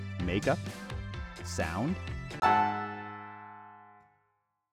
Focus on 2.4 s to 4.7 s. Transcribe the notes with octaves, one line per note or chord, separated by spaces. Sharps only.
G#2 F#5 A5 E6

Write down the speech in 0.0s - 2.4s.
Makeup, sound,